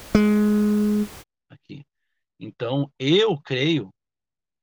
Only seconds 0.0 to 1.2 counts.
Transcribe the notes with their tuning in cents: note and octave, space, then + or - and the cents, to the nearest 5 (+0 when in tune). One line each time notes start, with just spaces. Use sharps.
G#3 +15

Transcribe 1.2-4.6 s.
aqui. Então, eu creio,